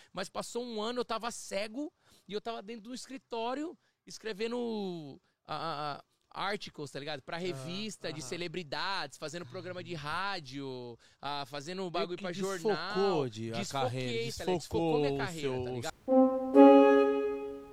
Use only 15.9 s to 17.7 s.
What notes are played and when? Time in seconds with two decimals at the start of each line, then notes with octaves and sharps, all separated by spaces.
16.09 C4
16.54 C#4 G#4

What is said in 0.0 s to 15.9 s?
Mas passou um ano, eu tava cego e eu tava dentro do escritório escrevendo. a- a- articles, tá ligado? Pra revista de aham. celebridades, fazendo programa de rádio, ah, fazendo bagulho pra desfocou jornal. de a Desfoquei, carreira, tá desfocou minha o carreira, seu- tá o ligado?